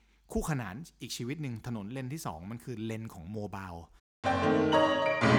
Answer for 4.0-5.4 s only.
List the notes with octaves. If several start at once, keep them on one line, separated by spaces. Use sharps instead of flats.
F#1 C4 D5 G5
D#3 A3
C#5 D#5 A#5 F#7
D#5 D7
B1 F2 A2 G#3 C#4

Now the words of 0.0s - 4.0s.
คู่ขนานอีกชีวิตหนึ่งถนนเลนที่ 2 มันคือเลนของ mobile